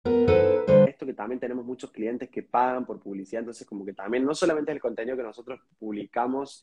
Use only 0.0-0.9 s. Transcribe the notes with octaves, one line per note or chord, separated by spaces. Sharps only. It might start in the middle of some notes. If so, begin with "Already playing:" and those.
B3 A#4
D#4 E4 A4 B4 C5
D3 G3 B4 C5